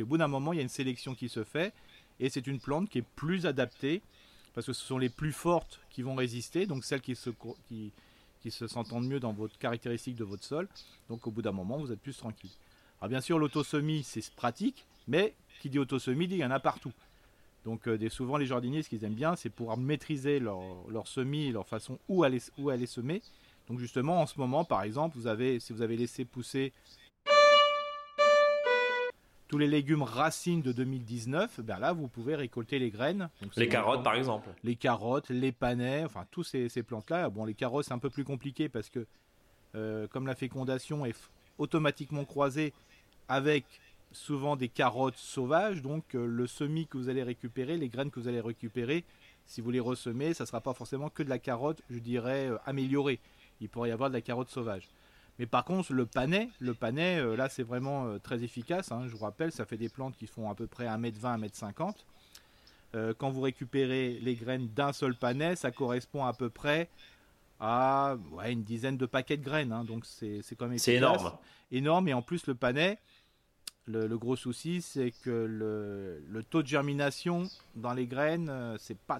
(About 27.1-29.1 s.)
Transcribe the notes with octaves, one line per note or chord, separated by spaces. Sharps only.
D5
D5
B4